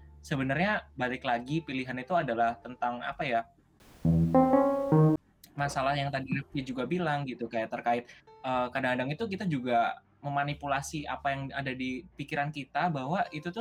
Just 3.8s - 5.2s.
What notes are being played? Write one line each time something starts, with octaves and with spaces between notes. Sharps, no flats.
E2
C4
C#4
D#3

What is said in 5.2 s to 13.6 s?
masalah yang tadi Rifki juga bilang gitu kayak terkait uh, kadang-kadang itu kita juga memanipulasi apa yang ada di pikiran kita bahwa itu tuh